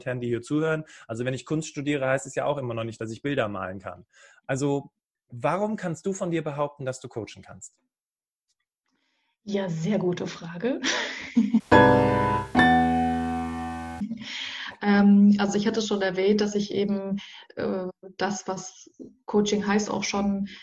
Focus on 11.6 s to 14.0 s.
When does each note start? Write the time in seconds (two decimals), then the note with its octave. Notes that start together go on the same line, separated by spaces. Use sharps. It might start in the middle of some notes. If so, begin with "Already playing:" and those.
11.72 C2 G#2 B4 D5 A5 G#6
12.55 E2 F#5 A6